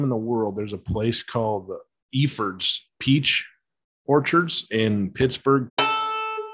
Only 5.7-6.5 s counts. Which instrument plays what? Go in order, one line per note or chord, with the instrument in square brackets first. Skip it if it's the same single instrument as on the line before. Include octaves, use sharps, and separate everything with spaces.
[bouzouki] A4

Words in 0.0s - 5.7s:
in the world, there's a place called the Efurd's Peach Orchards in Pittsburg,